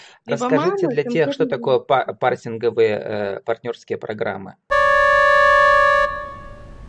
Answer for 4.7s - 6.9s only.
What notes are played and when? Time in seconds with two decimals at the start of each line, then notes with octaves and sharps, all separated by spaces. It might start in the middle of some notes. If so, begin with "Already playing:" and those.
4.71 C#5 D5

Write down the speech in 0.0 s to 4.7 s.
Расскажите мамы, для тех, что такое парсинговые э, партнерские программы.